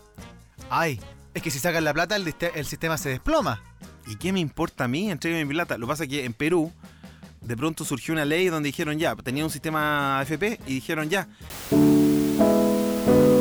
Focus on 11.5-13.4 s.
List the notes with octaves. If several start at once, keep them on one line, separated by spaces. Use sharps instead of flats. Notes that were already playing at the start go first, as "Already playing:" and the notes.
D3 F#3 A3 D4
G#3 B3 E4 G#4
D3 G#3 B3 F#4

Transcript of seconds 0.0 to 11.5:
Ay, es que si sacan la plata el, sistema se desploma. ¿Y qué me importa a mí? Entrégame mi plata. Lo que pasa es que en Perú, de pronto surgió una ley donde dijeron ya, tenía un sistema AFP y dijeron ya,